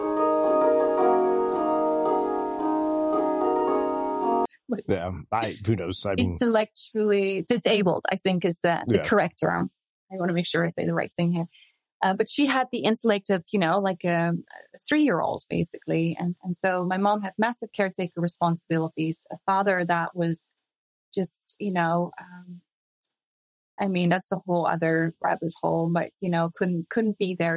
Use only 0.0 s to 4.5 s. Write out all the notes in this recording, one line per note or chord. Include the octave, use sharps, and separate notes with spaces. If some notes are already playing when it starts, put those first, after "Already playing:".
Already playing: G#3 D#4 G#4 C#5
A#4 D#5
F#3 C#4 G#4 C#5
A#4 D#5
G#4 C#5
F#3 A#3 C#4 F#4 A#4
F#3 A#3 D#4
F#3 C#4 G#4
G#3 D#4
F#3 C#4 G#4
F#4 A#4
A#4
G#3 C#4 G#4 C#5
F#3 A#3 C#4